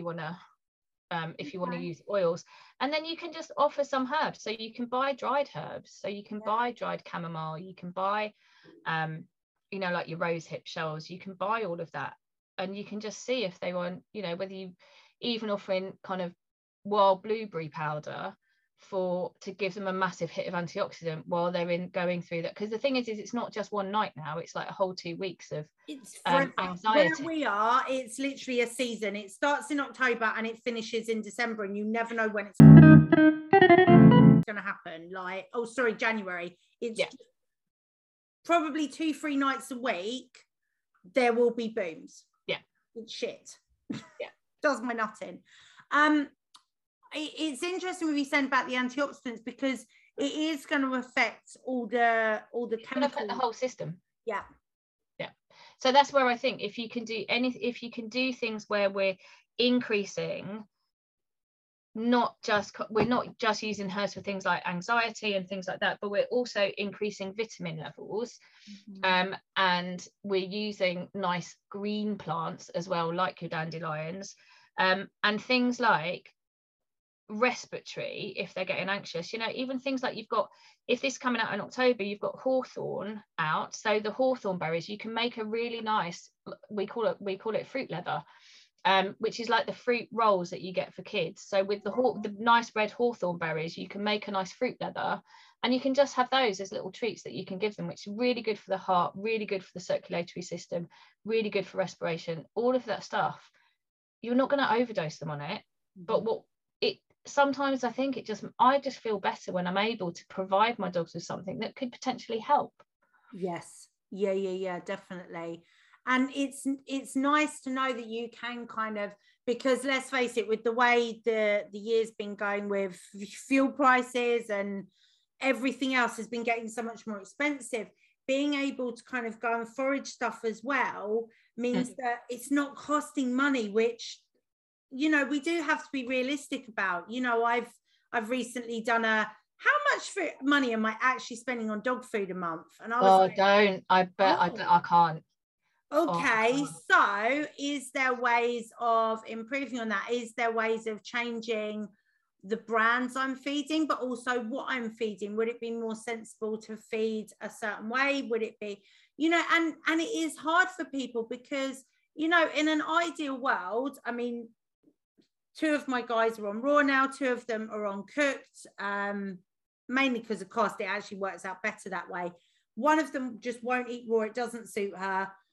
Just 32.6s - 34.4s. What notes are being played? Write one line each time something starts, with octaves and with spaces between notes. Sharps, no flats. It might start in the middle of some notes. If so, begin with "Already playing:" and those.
Already playing: F#2 D#3 F#3 A3 C#4
E4
D#4
E4
D#4
G4
F#4
F4
F#4
E2 C#3 F3 A3 C4 F4
B4